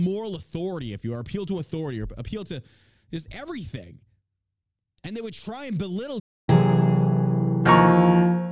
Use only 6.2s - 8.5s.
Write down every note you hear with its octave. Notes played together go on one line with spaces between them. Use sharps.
C3 E3 F#3 G#4
D#2 F3 A#5 C#6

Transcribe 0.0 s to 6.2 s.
moral authority, if you are, appeal to authority or appeal to just everything. And they would try and belittle